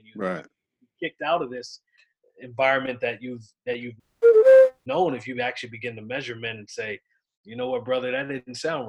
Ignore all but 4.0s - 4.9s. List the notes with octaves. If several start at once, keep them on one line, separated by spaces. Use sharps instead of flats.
A#4
A4
C5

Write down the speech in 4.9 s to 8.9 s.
known. If you actually begin to measure men and say, you know what, brother, that didn't sound